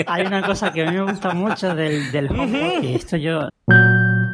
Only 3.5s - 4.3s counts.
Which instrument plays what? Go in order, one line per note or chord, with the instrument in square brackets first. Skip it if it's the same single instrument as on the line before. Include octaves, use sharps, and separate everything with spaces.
[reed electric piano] A#2 F#3 G6